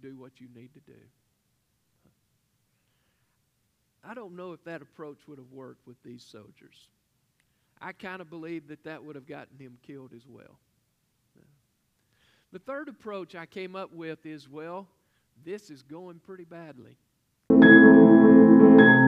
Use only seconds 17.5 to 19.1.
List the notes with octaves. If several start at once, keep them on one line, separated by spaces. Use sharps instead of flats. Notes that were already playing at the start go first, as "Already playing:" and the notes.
Already playing: E3 A3 C4
E3 G#6
A3 C4
E3
A3 C4
E3
A3 C4
C3 G#6